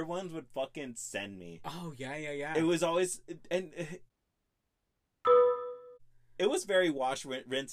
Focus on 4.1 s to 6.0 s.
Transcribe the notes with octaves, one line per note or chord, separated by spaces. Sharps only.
B4 B5 D#6 E6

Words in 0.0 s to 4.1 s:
ones would fucking send me. Oh yeah, yeah, yeah. It was always and